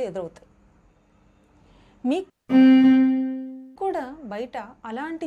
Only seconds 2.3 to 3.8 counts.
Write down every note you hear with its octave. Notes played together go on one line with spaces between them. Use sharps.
C4